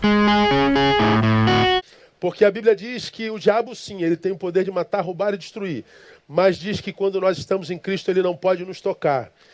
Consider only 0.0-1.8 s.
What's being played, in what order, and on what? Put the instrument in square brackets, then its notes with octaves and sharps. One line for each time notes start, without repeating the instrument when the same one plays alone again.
[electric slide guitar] G#3
G#4
C#4
G#4
A2
A2
F#4